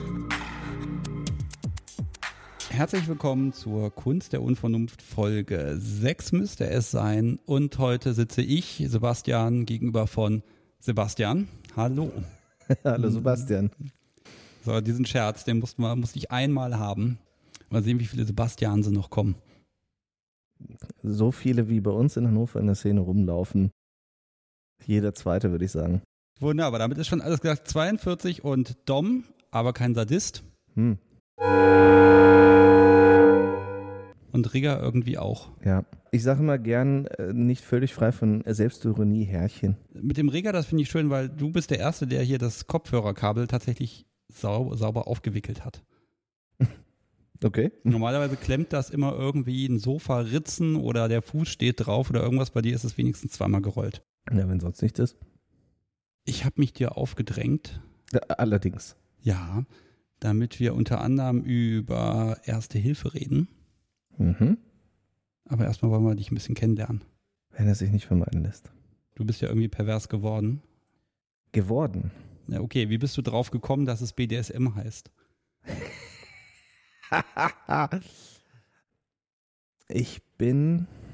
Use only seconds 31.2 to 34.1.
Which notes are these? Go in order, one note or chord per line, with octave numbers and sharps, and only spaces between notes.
G2 A#4 B4 G#5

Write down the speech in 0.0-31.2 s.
Herzlich willkommen zur Kunst der Unvernunft Folge 6 müsste es sein. Und heute sitze ich, Sebastian, gegenüber von Sebastian. Hallo. Hallo Sebastian. So, diesen Scherz, den musste, man, musste ich einmal haben. Mal sehen, wie viele Sebastianse noch kommen. So viele wie bei uns in Hannover in der Szene rumlaufen. Jeder zweite, würde ich sagen. Wunderbar, damit ist schon alles gesagt. 42 und Dom, aber kein Sadist. Hm